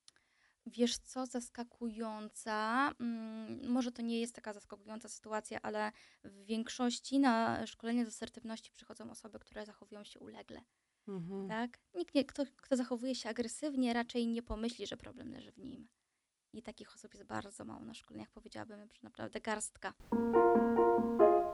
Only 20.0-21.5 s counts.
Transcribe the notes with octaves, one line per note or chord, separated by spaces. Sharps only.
A#3
F4 A#4
A#3
F4 A#4
A#3
F4 G#4 D#5